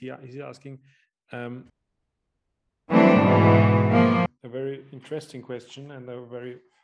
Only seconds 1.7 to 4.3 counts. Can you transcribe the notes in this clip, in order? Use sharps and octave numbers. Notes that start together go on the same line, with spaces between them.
E3 F#3 G3 A3 C4 D4
G#2 B2 E3
F3 A#3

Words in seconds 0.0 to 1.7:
He, he's asking, um,